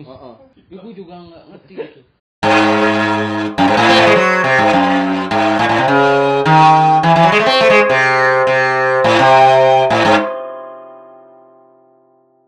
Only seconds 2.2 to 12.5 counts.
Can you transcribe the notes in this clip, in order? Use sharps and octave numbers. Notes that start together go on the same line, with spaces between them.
G#2
F#2
G#2
A2
C4
A3
G#3
F#3
C3
G#2
F#2
G#2
A2
A2
C3
C#3
D#3
E3
E3
F#3
G#3
A3
C4
A3
G#3
C3
C3
A2
C3
A2
G#2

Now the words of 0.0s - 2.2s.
Heeh. Ibu juga nggak ngerti gitu.